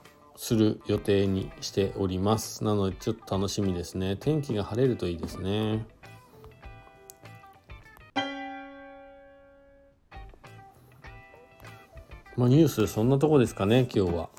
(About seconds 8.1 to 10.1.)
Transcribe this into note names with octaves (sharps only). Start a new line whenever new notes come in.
C#4 G5 B6 G7